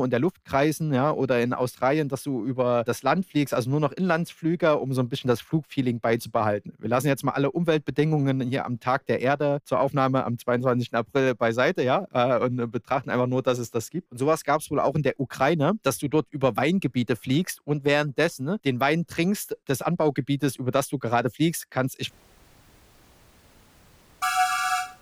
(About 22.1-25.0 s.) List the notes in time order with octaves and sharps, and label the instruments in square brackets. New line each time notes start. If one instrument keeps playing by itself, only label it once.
[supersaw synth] F#5 D6 E6 F6 G#6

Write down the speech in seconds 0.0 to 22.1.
in der Luft kreisen, ja, oder in Australien, dass du über das Land fliegst, also nur noch Inlandsflüge, um so ein bisschen das Flugfeeling beizubehalten. Wir lassen jetzt mal alle Umweltbedingungen hier am Tag der Erde zur Aufnahme am 22. April beiseite, ja, äh, und betrachten einfach nur, dass es das gibt. Und sowas gab es wohl auch in der Ukraine, dass du dort über Weingebiete fliegst und währenddessen den Wein trinkst Rest des Anbaugebietes, über das du gerade fliegst, kannst, ich